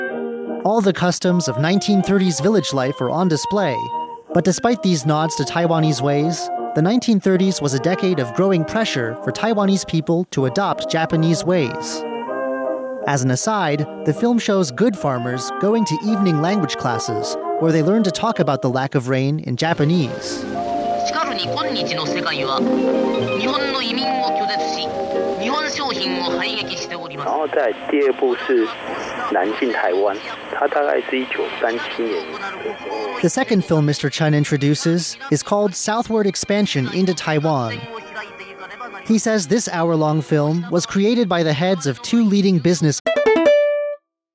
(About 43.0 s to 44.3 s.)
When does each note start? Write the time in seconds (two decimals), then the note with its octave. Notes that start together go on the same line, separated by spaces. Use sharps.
43.06 E5
43.16 D5
43.26 A4
43.36 E4
43.46 D5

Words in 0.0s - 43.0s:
All the customs of 1930s village life are on display, but despite these nods to Taiwanese ways, the 1930s was a decade of growing pressure for Taiwanese people to adopt Japanese ways. As an aside, the film shows good farmers going to evening language classes where they learn to talk about the lack of rain in Japanese. The second film Mr. Chen introduces is called Southward Expansion into Taiwan, He says this hour long film was created by the heads of two leading business